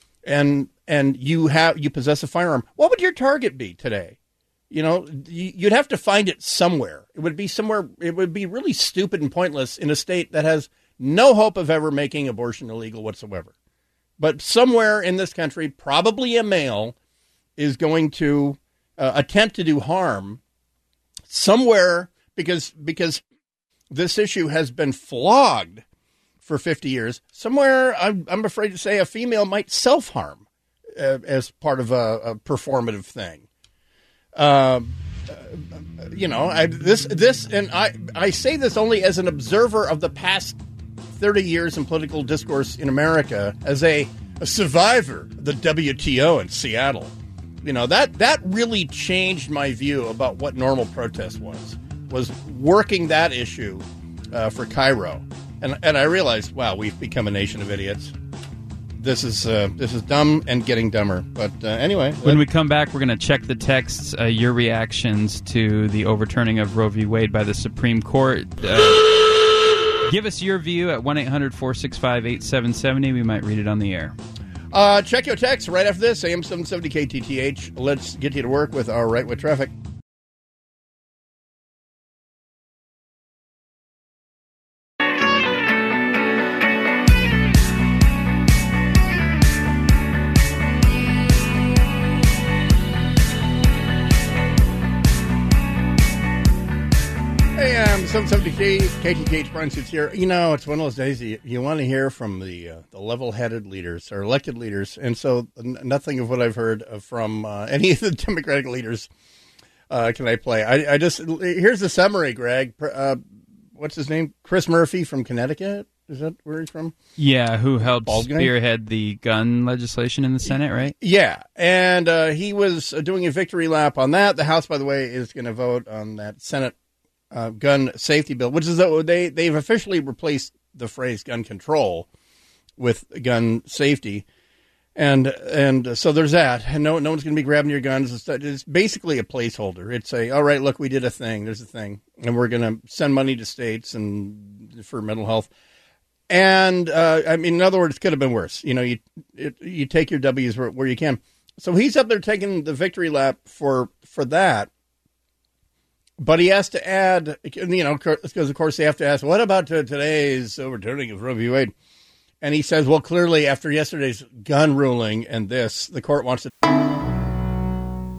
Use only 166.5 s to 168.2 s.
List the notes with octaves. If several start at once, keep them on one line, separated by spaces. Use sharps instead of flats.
D3 C4 D#4 E4
B1 F#3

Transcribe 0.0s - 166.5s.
and and you have you possess a firearm, what would your target be today? You know, you'd have to find it somewhere. It would be somewhere. It would be really stupid and pointless in a state that has no hope of ever making abortion illegal whatsoever. But somewhere in this country, probably a male is going to uh, attempt to do harm somewhere because because this issue has been flogged for 50 years somewhere i'm, I'm afraid to say a female might self-harm uh, as part of a, a performative thing. Um, uh, you know I, this this and i i say this only as an observer of the past 30 years in political discourse in america as a, a survivor of the wto in seattle. You know that that really changed my view about what normal protest was was working that issue uh, for KIRO, and and I realized, wow, we've become a nation of idiots. This is uh, this is dumb and getting dumber. But uh, anyway, when we come back, we're going to check the texts, uh, your reactions to the overturning of Roe v. Wade by the Supreme Court. Uh, give us your view at 1-800-465-8770. We might read it on the air. Uh, check your text right after this. AM 770 KTTH. Let's get you to work with our right with traffic. 770 KTTH Bryan Suits here. You know, it's one of those days you, you want to hear from the uh, the level-headed leaders or elected leaders, and so n- nothing of what I've heard from uh, any of the Democratic leaders uh, can I play. I, I, just here's the summary, Greg. Uh, what's his name? Chris Murphy from Connecticut. Is that where he's from? Yeah, who helped spearhead the gun legislation in the Senate, right? Yeah, and uh, he was doing a victory lap on that. The House, by the way, is going to vote on that Senate uh, gun safety bill, which is that they they've officially replaced the phrase gun control with gun safety, and and so there's that. And no no one's going to be grabbing your guns. It's, basically a placeholder. It's a all right. Look, we did a thing. There's a thing, and we're going to send money to states and for mental health. And uh, I mean, in other words, it could have been worse. You know, you it, you take your W's where, where you can. So he's up there taking the victory lap for for that but he has to add, you know, because of course they have to ask, what about today's overturning of Roe v. Wade? And he says, well, clearly after yesterday's gun ruling and this, the court wants to